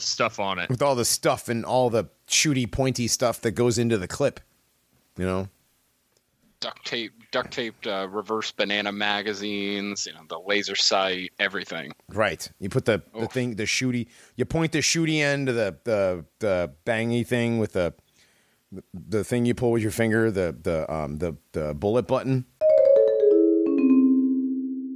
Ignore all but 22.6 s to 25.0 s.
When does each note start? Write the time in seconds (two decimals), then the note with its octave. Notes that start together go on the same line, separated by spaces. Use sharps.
22.61 D#5
22.70 C#5
22.78 C5
22.85 C#5
22.96 A4
23.08 A4
23.20 G#4
23.31 E4
23.66 C#4
23.78 C4
23.90 C4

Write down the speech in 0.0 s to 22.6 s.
stuff on it. with all the stuff and all the shooty, pointy stuff that goes into the clip. You know, Duct tape, duct taped uh, reverse banana magazines, you know, the laser sight, everything. right? You put the, the Oof. thing, the shooty. You point the shooty end to the the the bangy thing with the the thing you pull with your finger, the the um the the bullet button.